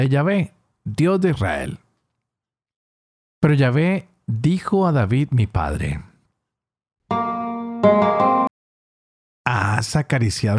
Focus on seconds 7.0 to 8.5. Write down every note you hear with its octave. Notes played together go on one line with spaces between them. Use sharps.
A#3
G#3
A#3
C4